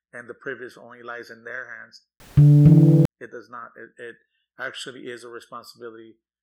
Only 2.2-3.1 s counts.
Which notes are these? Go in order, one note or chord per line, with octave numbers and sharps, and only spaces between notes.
D3
E3